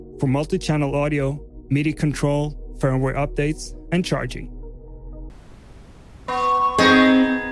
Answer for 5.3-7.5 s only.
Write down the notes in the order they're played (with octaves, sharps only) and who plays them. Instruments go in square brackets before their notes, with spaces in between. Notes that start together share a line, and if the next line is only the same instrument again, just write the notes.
[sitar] B3 [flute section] C#6
[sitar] B3 D#4 G#4 [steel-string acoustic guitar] C4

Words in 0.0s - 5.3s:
for multi channel audio, MIDI control, firmware updates, and charging.